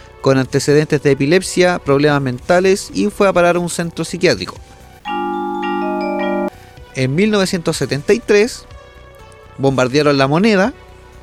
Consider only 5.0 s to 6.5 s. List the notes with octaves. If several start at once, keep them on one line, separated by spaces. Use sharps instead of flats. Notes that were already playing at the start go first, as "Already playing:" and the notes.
G3 B3 D4 F4 G#5
A5
A5
G3 B3 D4 F4 G#5
D#5
D5
G3 B3 D4 F4 D5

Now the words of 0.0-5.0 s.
con antecedentes de epilepsia, problemas mentales y fue a parar a un centro psiquiátrico.